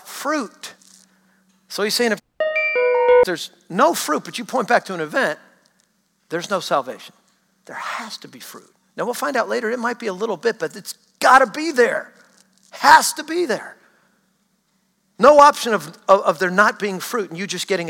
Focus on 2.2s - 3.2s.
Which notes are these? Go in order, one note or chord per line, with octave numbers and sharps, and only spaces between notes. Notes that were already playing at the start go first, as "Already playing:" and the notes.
D#5
D7
B4
A#5
B4